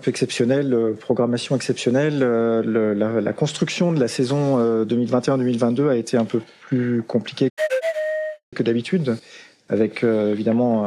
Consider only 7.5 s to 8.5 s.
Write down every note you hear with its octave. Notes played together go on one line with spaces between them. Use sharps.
D#5
C5
E5
D#5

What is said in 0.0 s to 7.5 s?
peu exceptionnelle, euh, programmation exceptionnelle, euh, la, construction de la saison 2021-2022 euh, a été un peu plus compliquée